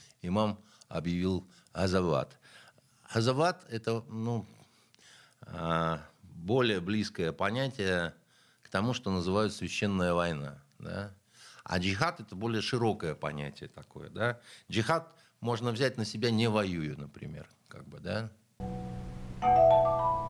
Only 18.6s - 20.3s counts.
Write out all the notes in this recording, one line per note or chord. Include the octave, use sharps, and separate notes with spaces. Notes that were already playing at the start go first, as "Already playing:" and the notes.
Already playing: E2 B2 F#3
E2 B2 A3 F#5
E5
A5
D6
B5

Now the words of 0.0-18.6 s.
имам объявил Азават. Азават– это ну, а, более близкое понятие к тому, что называют священная война. Да? А джихад– это более широкое понятие такое. Да? Джихад можно взять на себя не воюя, например, как бы, да?